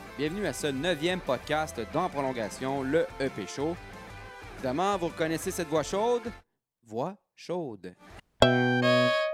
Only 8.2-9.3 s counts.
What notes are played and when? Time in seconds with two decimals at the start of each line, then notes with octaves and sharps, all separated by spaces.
8.42 B2 E5 G5
8.82 C#5 D#5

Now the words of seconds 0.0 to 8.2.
bienvenue à ce neuvième podcast dans Prolongation, le EP Show. Évidemment, vous reconnaissez cette voix chaude? Voix chaude.